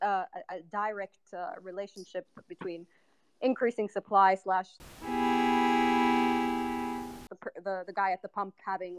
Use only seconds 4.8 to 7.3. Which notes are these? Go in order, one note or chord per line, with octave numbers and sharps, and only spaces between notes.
B3 E4 G4 G#4